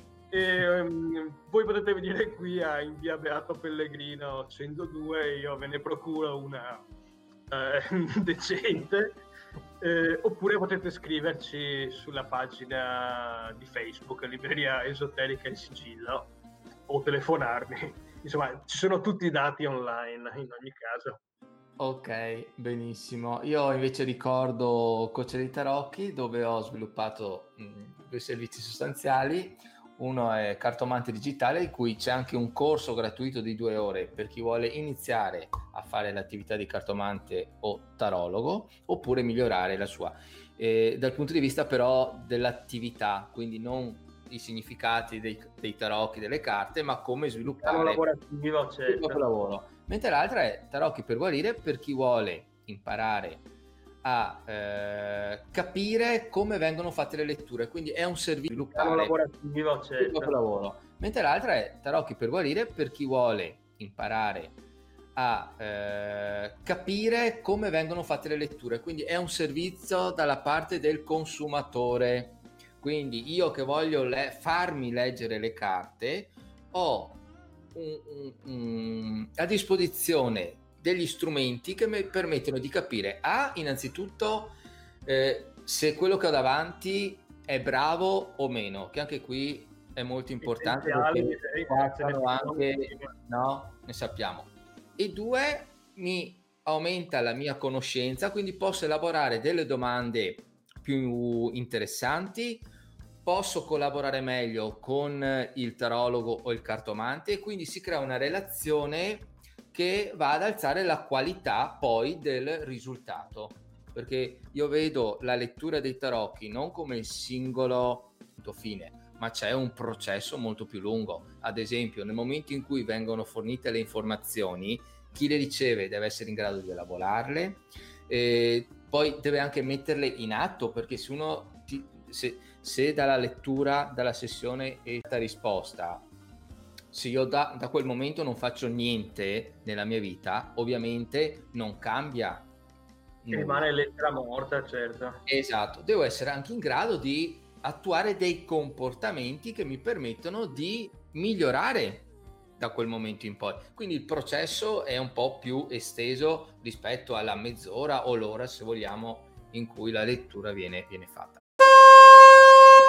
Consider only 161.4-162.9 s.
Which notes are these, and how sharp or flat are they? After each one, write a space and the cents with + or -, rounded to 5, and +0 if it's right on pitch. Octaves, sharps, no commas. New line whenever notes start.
C5 +35